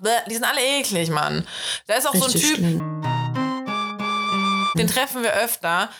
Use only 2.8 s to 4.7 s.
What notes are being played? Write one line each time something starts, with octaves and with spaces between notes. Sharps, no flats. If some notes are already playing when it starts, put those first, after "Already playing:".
Already playing: D#3 D4
B2 A#5
C4 C6
G#3 D6
G#3 D6
G3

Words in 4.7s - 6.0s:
den treffen wir öfter.